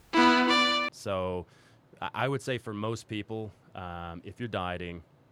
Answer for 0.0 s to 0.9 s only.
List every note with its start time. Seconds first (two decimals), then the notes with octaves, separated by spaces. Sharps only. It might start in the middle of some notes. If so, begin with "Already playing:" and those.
0.13 B3 E4
0.49 D5